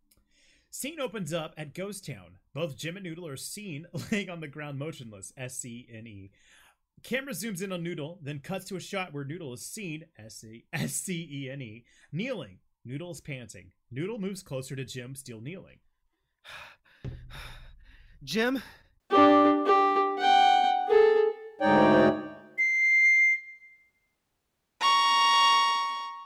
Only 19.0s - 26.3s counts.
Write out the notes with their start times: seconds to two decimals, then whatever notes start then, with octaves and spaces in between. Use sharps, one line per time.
19.11 D4 G4
19.66 G4
20.18 F#5 G5
20.88 G#4 A4
21.61 D2 G#2 D#4 C#5 D5 G5
22.58 C7
24.81 A#5 C#6